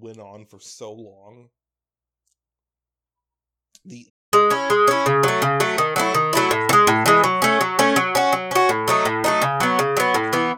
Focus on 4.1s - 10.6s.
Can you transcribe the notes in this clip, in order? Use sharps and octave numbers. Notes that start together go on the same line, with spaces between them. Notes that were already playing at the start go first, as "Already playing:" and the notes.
G#3
C#4 E4
G#3
C#4 E4
C#3
F#3 A3
C#3
F#3 A3
D#3
F#3 A3 E4
D#3
F#3 A3 E4
A2
E3
G#3
A2
E3 G#3
F#3
A3 C#4
F#3
A3 C#4
F#3
C#4 F#4
F#3
C#4 F#4
A2
F#3 A3 D#4
A2
F#3 A3 D#4
C#3
F#3 B3
C#3
F#3 B3
A2
E3 B3